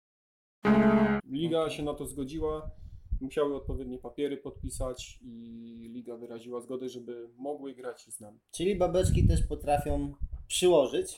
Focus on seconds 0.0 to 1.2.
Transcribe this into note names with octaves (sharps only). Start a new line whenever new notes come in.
C#2 G#3 A3